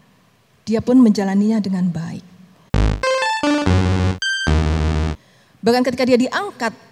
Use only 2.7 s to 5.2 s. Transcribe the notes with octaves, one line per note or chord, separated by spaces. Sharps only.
G#1
C5
A5
D4
F#2
G6
D#2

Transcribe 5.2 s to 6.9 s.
Bahkan ketika dia diangkat